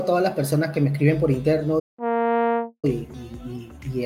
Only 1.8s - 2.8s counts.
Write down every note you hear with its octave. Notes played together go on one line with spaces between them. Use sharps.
A#3